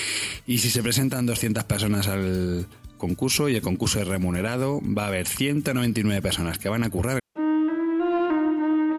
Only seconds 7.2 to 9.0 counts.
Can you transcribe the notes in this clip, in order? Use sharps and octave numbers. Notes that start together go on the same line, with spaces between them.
D#4
E4
F4
D#4
D#4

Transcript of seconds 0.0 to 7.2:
Y si se presentan 200 personas al, concurso y el concurso es remunerado, va a haber 199 personas que van a currar